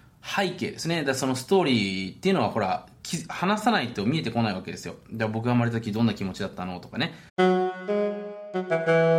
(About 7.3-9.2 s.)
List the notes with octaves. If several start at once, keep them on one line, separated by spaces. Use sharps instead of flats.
F#3
G#3
F#3
E3
E3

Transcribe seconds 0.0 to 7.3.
背景ですね。だそのストーリーっていうのはほら、話さないと見えてこないわけですよ。だ僕が生まれた時どんな気持ちだったのとかね。